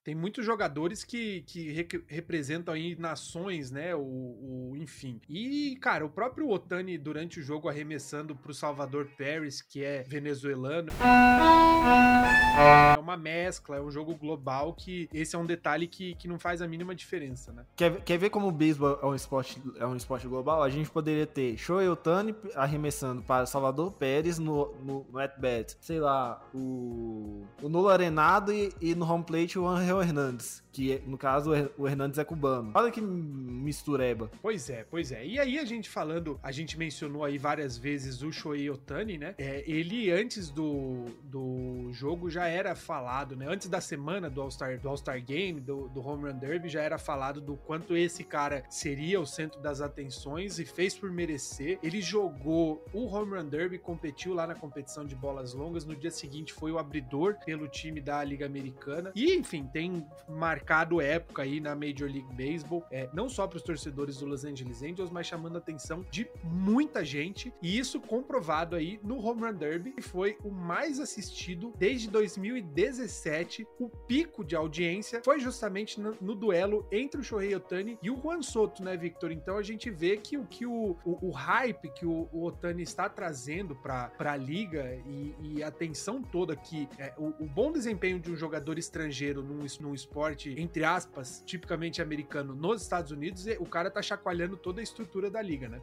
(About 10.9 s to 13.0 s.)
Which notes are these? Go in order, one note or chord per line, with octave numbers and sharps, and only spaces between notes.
B3
E4
B3
A5
D3